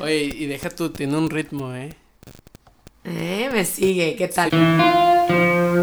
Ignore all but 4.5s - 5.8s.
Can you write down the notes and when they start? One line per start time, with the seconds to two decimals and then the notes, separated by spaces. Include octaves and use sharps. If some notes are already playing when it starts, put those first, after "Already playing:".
4.53 E3
4.79 F4
5.29 F3